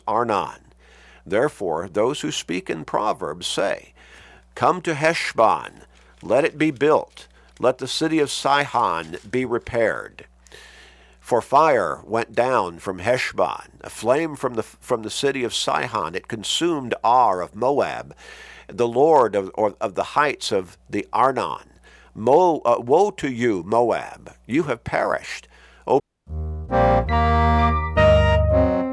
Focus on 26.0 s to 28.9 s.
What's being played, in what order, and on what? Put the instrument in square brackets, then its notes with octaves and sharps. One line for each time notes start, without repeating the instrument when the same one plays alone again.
[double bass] D#2
[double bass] A#1 [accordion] G3 A#3 C4
[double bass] D#2 [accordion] A#3 [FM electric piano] A#5 B6
[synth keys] D6
[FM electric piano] D2 G2 [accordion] A#4 A#5 [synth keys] D#5
[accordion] F#3 [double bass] C4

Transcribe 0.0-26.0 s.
Arnon. Therefore, those who speak in Proverbs say, Come to Heshbon, let it be built, let the city of Sihon be repaired. For fire went down from Heshbon, a flame from the, from the city of Sihon. It consumed Ar of Moab, the lord of, of the heights of the Arnon. Mo, uh, woe to you, Moab! You have perished. O